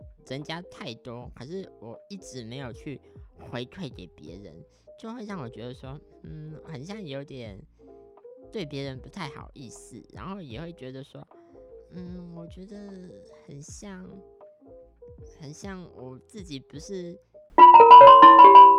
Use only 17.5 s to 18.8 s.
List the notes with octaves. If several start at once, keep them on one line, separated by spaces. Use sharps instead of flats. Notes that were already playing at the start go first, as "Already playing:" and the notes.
F4 B5
A#5
A#4
B5
C#5
C6
E4 C6
B5
G4
B5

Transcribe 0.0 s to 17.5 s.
人家太多，可是我一直没有去回馈给别人，就会让我觉得说，嗯，很像有点对别人不太好意思，然后也会觉得说，嗯，我觉得很像，很像我自己不是